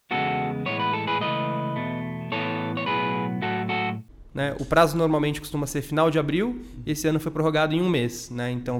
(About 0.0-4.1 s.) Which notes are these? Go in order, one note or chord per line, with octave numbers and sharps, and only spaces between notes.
E2 C#3 G#3 B3 F#4 A4
A2 E3 G#3 B3 C#5
B4
A4
G#4 B4
C#2 C#3 E3 A3 B4 D#5
E2 B2 A3
A2 E3 B3 A4 C#5
C#5
B1 A2 F#3 B3 G#4 B4
A2 F#3 A3 F#4 A4
F#4 A4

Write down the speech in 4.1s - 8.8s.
Né? O prazo normalmente costuma ser final de abril, esse ano foi prorrogado em um mês, né? então